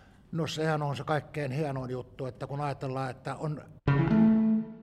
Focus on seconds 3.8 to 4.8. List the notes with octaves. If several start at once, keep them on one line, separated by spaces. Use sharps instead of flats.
C#3
E3
A3